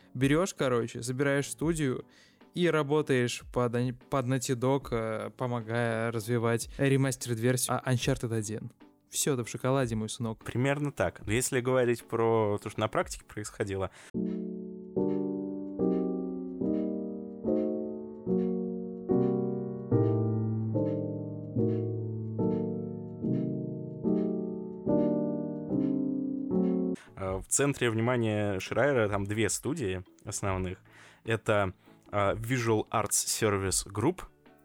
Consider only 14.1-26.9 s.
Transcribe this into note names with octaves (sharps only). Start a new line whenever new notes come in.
F#3 A3 D#4
D3 G3 D4 F#4 A#4
F#3 C4 D#4 G4 A#4
G3 A#3 D#4
A3 D#4 F#4 C5
F#3 A#3 F#4
C3 G3 A#3 F#4
A2 A3 D#4 G4 A#4
D#3 G3 D4 A4 C5
A2 A3 D#4 F#4 A#4
D#3 F#3 A#3 D#4 A4
C3 D#3 F#3 A3 D#4
F#3 A3 D#4 G4
D#3 G3 A#3 D4 F#4
D3 G3 C4 D#4
F#3 A3 C4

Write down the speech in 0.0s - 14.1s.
Берешь, короче, собираешь студию, и работаешь под, под Naughty Dog, э, помогая развивать ремастер-версию Uncharted 1. Все, это в шоколаде, мой сынок. Примерно так. Но если говорить про то, что на практике происходило,